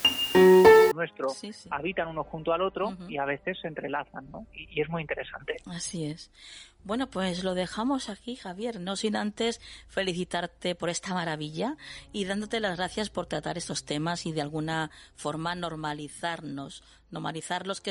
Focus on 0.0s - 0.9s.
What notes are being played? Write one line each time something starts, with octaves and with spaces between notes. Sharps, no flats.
F7
F#3
A4